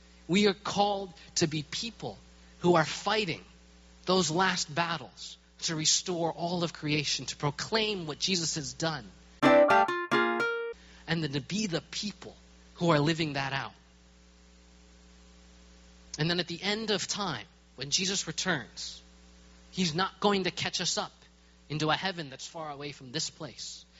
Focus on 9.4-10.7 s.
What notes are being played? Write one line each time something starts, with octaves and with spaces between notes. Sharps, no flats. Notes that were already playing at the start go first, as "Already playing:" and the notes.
C4 D4 E4 B4 D5 G5
G3 A3 G4 F5 G5
F4
A#3 F4 G#4
A#4